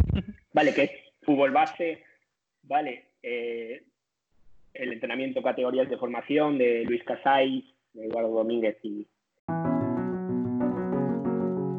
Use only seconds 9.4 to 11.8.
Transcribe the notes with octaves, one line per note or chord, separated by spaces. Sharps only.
E3
B2 C#4 E4
B2
F#3
F#3
B2
B2
F#3 B3 D4
B3
F#3
B3
C#3 B3
C#3 A#3
F#3 A#3
F#3
C#3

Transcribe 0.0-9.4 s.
Vale, que es fútbol base, vale, eh, el entrenamiento categorías de formación de Luis Casais, de Eduardo Domínguez y,